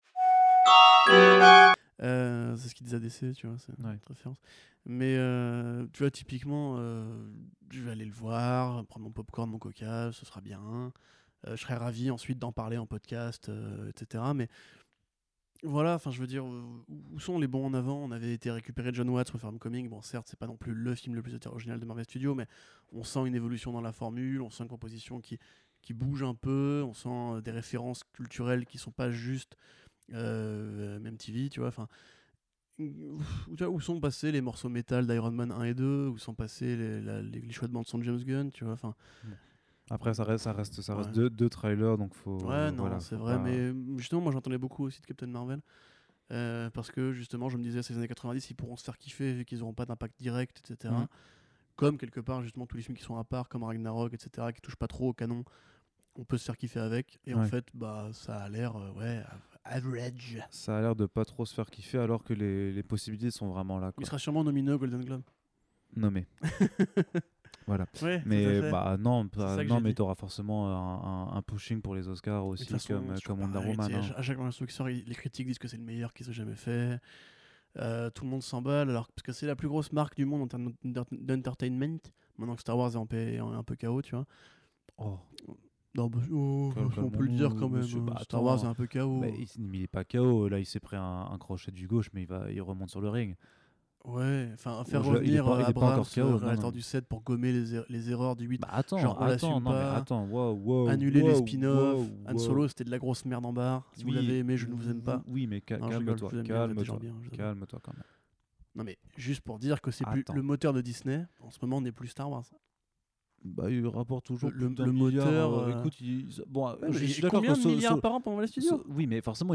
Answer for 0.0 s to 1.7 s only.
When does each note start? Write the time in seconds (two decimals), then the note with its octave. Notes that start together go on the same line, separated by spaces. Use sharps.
0.17 F#5
0.66 E5 A#5 C#6 D#6 E6
1.07 F#3 B3 E4 G4 G#6
1.41 F#5 G#5 C#6 D6 G6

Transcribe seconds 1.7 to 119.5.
Euh, c'est ce qu'il disait à DC, tu vois, c'est une Ouais. référence. Mais euh, tu vois, typiquement, euh, je vais aller le voir, prendre mon popcorn, mon coca, ce sera bien. Euh, je serais ravi ensuite d'en parler en podcast, euh, etc. Mais voilà, enfin, je veux dire, euh, où sont les bons en avant? On avait été récupéré John Watts pour faire Homecoming. Bon, certes, c'est pas non plus le film le plus original de Marvel Studios, mais on sent une évolution dans la formule, on sent une proposition qui, bouge un peu, on sent euh, des références culturelles qui sont pas juste euh, même TV, tu vois. Enfin, où, sont passés les morceaux métal d'Iron Man 1 et 2 Où sont passés les, la- les- les de son James Gunn, tu vois. Enfin, Après, ça reste, ça reste, ça reste Ouais. deux, deux trailers, donc faut. ouais, non, voilà, c'est vrai. pas- Mais justement, moi, j'entendais beaucoup aussi de Captain Marvel. euh, parce que justement, je me disais, ces années 90, ils pourront se faire kiffer vu qu'ils n'auront pas d'impact direct, etc. Mhm. Comme quelque part, justement, tous les films qui sont à part, comme Ragnarok, etc., qui touchent pas trop au canon, on peut se faire kiffer avec. Et en fait, bah, ça a l'air, euh, ouais, average. Ça a l'air de pas trop se faire kiffer alors que les, les possibilités sont vraiment là. Il sera sûrement nominé au Golden Globe. Nommé. voilà. Ouais, Mais bah non, que non mais t'auras forcément un, un- un pushing pour les Oscars aussi, façon, comme, comme Wonder Woman. hein. À chaque instant qui sort, les critiques disent que c'est le meilleur qu'ils aient jamais fait. Euh, tout le monde s'emballe, alors parce que c'est la plus grosse marque du monde en termes d'enter- d'entertainment. Maintenant que Star Wars est un peu, est un peu KO, tu vois. Oh. Non, bah, oh, Calme- on peut le dire quand même. monsieur, hein. bah, Star. Wars est un peu KO. Mais il, mais il est pas KO, là il s'est pris un, un crochet du gauche, mais il, va, il remonte sur le ring. Ouais, enfin, faire revenir pas- Abrams, KO, réalisateur du 7, pour gommer les, er- les erreurs du 8. Bah attends, Genre, on attends, non mais attends, wow, wow, Annuler les spin-offs. Han. Solo, c'était de la grosse merde en barre. Si vous l'avez aimé, je ne vous aime pas. Oui, mais calme-toi, calme-toi, calme-toi quand même. Non, mais juste pour dire que c'est plus le moteur de Disney. En ce moment, n'est plus Star Wars. Bah, il rapporte toujours Le- plus le moteur, euh, euh, écoute, il- bon, Ouais, je mais suis combien de milliards so- par an pour les studios so- oui, mais forcément